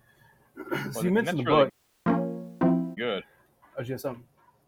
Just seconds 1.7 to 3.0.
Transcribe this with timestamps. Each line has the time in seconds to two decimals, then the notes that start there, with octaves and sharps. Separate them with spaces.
2.06 F3 A#3 C#4
2.61 F3 C4 E4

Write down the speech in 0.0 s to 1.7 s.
so you mentioned the really book.